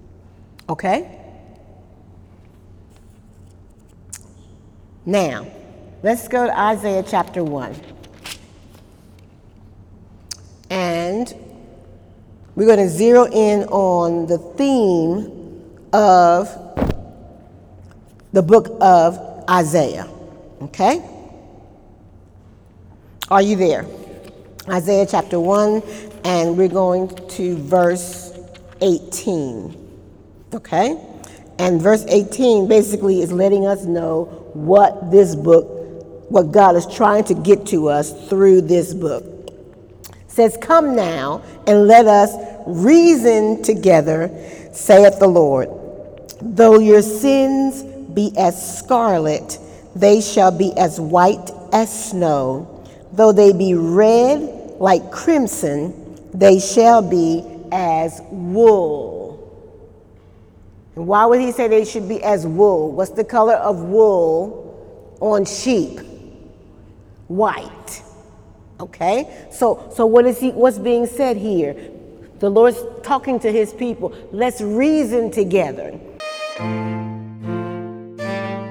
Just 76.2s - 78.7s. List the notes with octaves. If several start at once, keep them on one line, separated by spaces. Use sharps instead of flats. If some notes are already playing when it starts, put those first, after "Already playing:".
Already playing: D#5
A2 F3
A2 F3
A2 G3 D5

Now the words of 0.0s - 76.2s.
Okay? Now, let's go to Isaiah chapter 1. And we're going to zero in on the theme of the book of Isaiah. Okay? Are you there? Isaiah chapter 1, and we're going to verse 18. Okay? And verse 18 basically is letting us know what this book, what God is trying to get to us through this book. It says, Come now and let us reason together, saith the Lord. Though your sins be as scarlet, they shall be as white as snow. Though they be red like crimson, they shall be as wool. And why would he say they should be as wool? What's the color of wool on sheep? White. Okay? So so what is he what's being said here? The Lord's talking to his people. Let's reason together